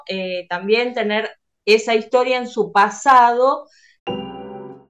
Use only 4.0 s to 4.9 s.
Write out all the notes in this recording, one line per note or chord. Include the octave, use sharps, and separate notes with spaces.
C#2 C3 F#3 B4 G5 F7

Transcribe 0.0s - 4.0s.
Eh, también tener esa historia en su pasado